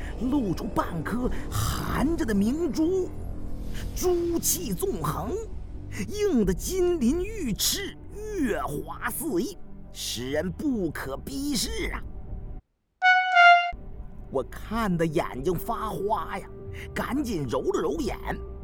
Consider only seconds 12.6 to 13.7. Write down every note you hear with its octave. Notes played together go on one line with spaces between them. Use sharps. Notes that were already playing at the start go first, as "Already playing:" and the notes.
F#5
F5